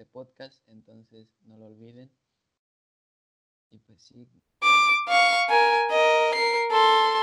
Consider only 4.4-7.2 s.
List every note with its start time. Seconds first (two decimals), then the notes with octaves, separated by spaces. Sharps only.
4.63 D6
5.08 F5 C#6
5.49 A#4 G#5
5.91 A#4 D#5
6.35 A#4 C7
6.72 A4 C6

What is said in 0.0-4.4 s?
podcast, entonces no lo olviden. Y pues sí,